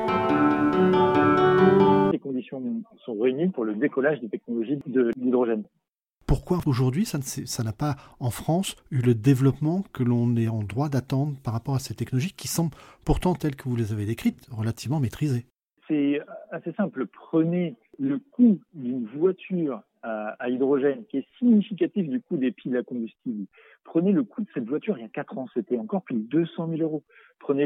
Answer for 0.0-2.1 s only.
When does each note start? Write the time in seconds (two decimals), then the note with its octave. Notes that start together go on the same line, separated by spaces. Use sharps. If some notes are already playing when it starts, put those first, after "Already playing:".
Already playing: A3 F#4
0.08 C4
0.29 D3
0.51 D3
0.73 F#3
0.93 D4
1.15 D3
1.37 F#4
1.58 G3
1.80 D4